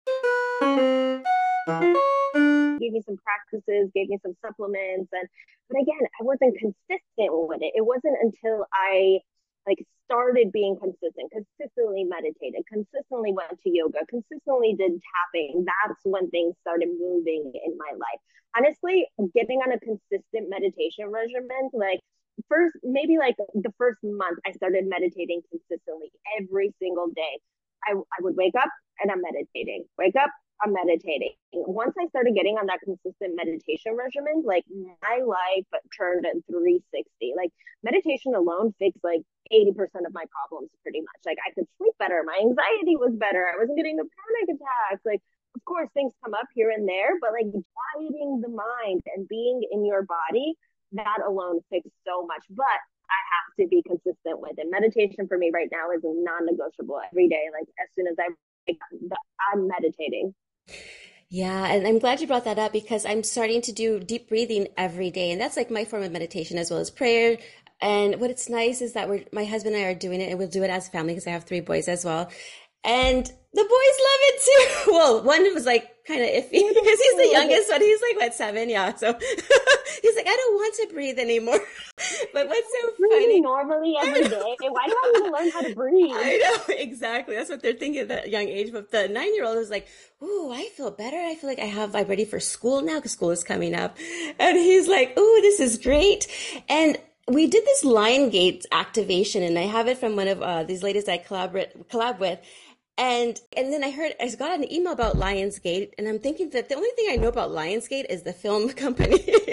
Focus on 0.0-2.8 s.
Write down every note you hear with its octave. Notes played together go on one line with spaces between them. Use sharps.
C5
B4
C#4
C4
F#5
E3
F4
C#5
D4